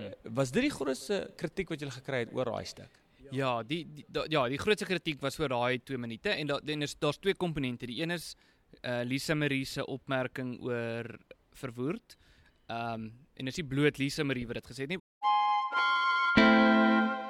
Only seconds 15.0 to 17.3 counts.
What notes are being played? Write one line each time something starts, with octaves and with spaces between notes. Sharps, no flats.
G#5 C6
C6 C#6 F6
A3 C4 E4 C5 G5